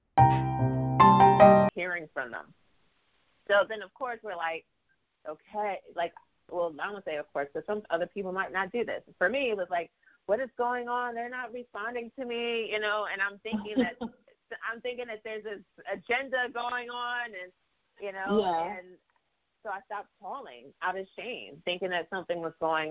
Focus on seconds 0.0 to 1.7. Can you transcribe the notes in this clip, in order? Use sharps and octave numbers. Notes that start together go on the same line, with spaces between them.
C2 G5 A#5
C3
G3 A5 C6
G5 A#5
G3 D#5 G5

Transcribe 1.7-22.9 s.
hearing from them. So then, of course, we're like, okay, like, well, I'm gonna say, of course, because some other people might not do this. For me, it was like, what is going on? They're not responding to me, you know, and I'm thinking that I'm thinking that there's this agenda going on, and you know, yeah. and so I stopped calling out of shame, thinking that something was going